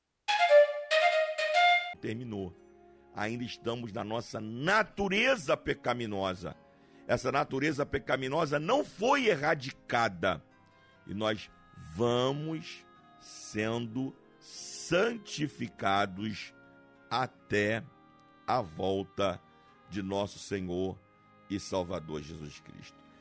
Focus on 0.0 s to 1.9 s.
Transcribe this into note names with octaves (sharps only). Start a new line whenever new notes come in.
G#5
F5
D5
D#5
F5
D#5
D#5
F5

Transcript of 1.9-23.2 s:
terminou. Ainda estamos na nossa natureza pecaminosa. Essa natureza pecaminosa não foi erradicada. E nós vamos sendo santificados até a volta de nosso Senhor e Salvador Jesus Cristo.